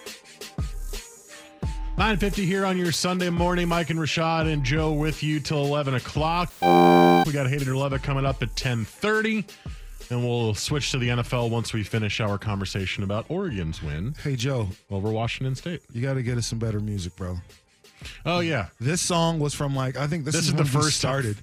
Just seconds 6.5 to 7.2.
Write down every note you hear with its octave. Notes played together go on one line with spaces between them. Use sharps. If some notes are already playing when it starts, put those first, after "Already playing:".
F2 G5